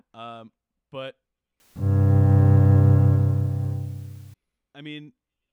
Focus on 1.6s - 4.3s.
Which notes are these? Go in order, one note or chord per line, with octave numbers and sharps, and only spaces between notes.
G2 C3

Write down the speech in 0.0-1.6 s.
Um, but